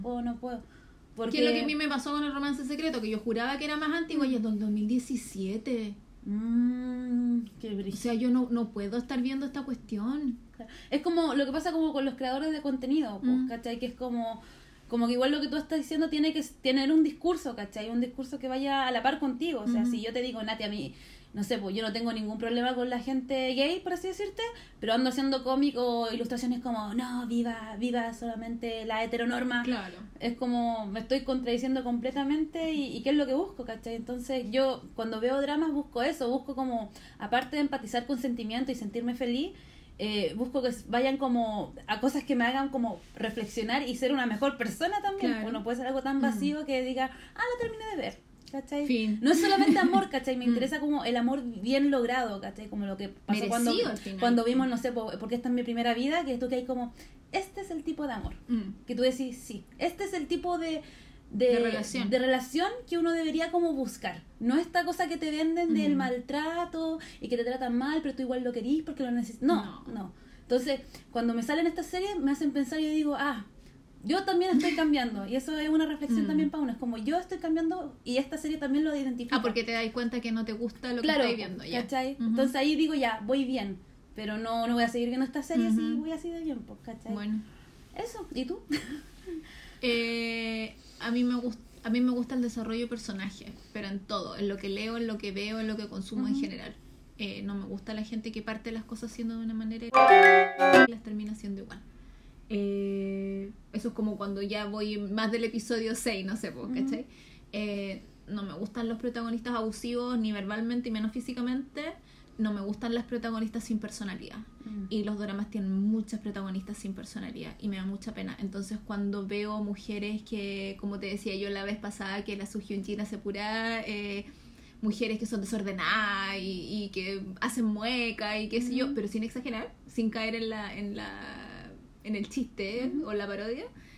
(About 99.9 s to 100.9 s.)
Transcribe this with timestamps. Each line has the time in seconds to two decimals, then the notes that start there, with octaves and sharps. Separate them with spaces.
99.94 C#3 A3 C4 F5 G5 D6
100.08 F#3 G4 F#5 G5 A6
100.23 G#6 B6
100.60 F#3 G3 C#4 G5
100.73 C4 E4 F#4 C#5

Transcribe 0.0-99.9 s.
puedo, no puedo. Porque... Que es lo que a mí me pasó con el romance secreto, que yo juraba que era más antiguo y es del 2017. Mmm, qué O sea, yo no, no puedo estar viendo esta cuestión. Es como lo que pasa como con los creadores de contenido, pues, Mm. ¿cachai? Que es como, como que igual lo que tú estás diciendo tiene que tener un discurso, ¿cachai? Un discurso que vaya a la par contigo. O sea, si yo te digo, Nati, a mí, no sé, pues yo no tengo ningún problema con la gente gay, por así decirte, pero ando haciendo cómic o ilustraciones como, no, viva, viva solamente la heteronorma. Claro. Es como, me estoy contradiciendo completamente y, y qué es lo que busco, ¿cachai? Entonces yo cuando veo dramas busco eso, busco como, aparte de empatizar con sentimiento y sentirme feliz, eh, busco que vayan como a cosas que me hagan como reflexionar y ser una mejor persona también. Claro. O no puede ser algo tan vacío que diga, ah, lo terminé de ver. ¿Cachai? Fin. No es solamente amor, ¿cachai? Me Mm. interesa como el amor bien logrado, ¿cachai? Como lo que pasó Merecido cuando, cuando vimos, no sé, po- porque esta es mi primera vida, que tú que hay como, este es el tipo de amor Mm. que tú decís, sí, este es el tipo de, de, De relación. de relación que uno debería como buscar. No esta cosa que te venden del maltrato y que te tratan mal, pero tú igual lo querís porque lo necesitas. No, No. no, Entonces, cuando me salen estas series, me hacen pensar y yo digo, ah, yo también estoy cambiando. Y eso es una reflexión Mm. también para uno. Es como yo estoy cambiando y esta serie también lo identifica. Ah, porque te das cuenta que no te gusta lo claro, que estás viendo ya. ¿cachai? Entonces ahí digo, ya, voy bien. Pero no, no voy a seguir viendo esta serie si Ujú. voy así de bien, pues, ¿cachai? Bueno. Eso, ¿y tú? Eh, a mí me gusta a mí me gusta el desarrollo de personajes, pero en todo, en lo que leo, en lo que veo, en lo que consumo en general. Eh, no me gusta la gente que parte las cosas haciendo de una manera y